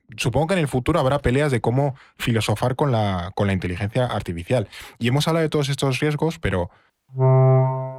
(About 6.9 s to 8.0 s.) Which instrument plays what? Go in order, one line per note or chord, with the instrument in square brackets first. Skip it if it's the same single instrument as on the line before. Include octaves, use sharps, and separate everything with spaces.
[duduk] C3